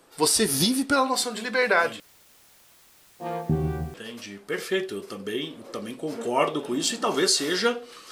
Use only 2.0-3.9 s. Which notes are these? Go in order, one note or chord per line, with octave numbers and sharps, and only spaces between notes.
E3 F3 A#3
D#2 C#3 F#4 G4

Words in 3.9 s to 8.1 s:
Entendi. Perfeito. Eu também, também concordo com isso e talvez seja